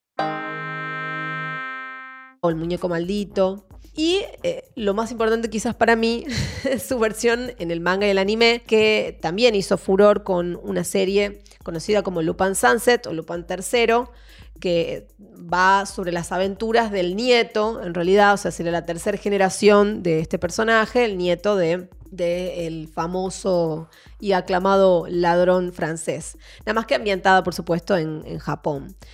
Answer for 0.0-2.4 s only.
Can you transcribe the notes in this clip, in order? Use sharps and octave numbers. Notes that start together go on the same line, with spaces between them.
D#3 G#3 C4 G5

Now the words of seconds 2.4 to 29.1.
o El muñeco maldito. Y eh, lo más importante quizás para mí es su versión en el manga y el anime, que también hizo furor con una serie conocida como Lupin Sunset o Lupin III, que va sobre las aventuras del nieto, en realidad, o sea, sería la tercera generación de este personaje, el nieto de del famoso y aclamado ladrón francés. Nada más que ambientada, por supuesto, en, Japón.